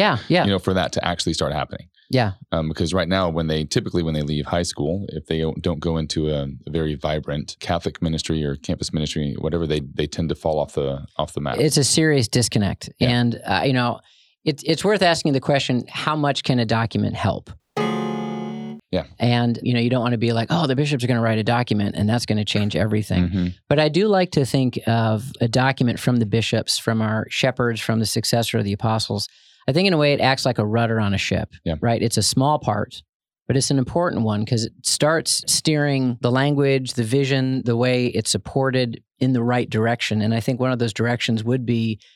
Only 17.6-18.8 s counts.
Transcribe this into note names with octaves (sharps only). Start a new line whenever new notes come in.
D2 F3 F#3 G#4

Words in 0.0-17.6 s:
yeah, yeah, You know, for that to actually start happening. Yeah. Um, because right now, when they typically when they leave high school, if they don't- go into a, very vibrant Catholic ministry or campus ministry, whatever, they they tend to fall off the off the map. It's a serious disconnect, Yeah. and uh, you know, it's it's worth asking the question: How much can a document help?